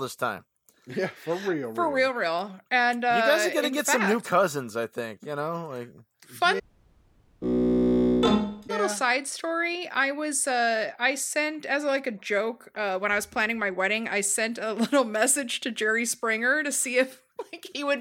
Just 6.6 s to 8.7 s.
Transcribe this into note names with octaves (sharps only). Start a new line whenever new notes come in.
B1
G#3 F4 A4